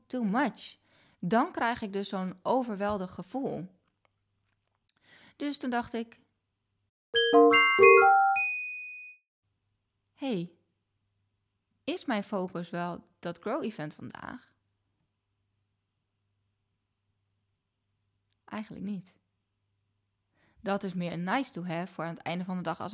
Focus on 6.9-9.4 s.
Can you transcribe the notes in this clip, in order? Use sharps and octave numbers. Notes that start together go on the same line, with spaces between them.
A#4 G#6 G7
D4 A#4 F5 C6
C#6 E6 G6 C7 F7
G4 A4 A#4 C#6 C7 D#7
G5 E6 F6
D#7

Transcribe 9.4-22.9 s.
hey, is mijn focus wel dat grow event vandaag? Eigenlijk niet. Dat is meer een nice to have voor aan het einde van de dag als